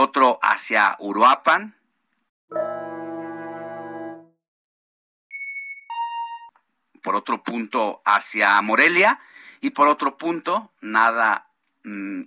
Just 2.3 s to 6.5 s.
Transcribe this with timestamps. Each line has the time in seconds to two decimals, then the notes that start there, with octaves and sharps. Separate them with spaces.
2.52 A#2 E3 E4 A#4 D#5
5.31 C#7
5.90 A#5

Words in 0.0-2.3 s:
otro, hacia Uruapan,